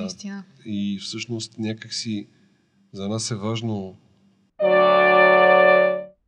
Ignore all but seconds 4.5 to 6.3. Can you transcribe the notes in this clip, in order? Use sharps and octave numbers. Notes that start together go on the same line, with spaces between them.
D2 F#3 D5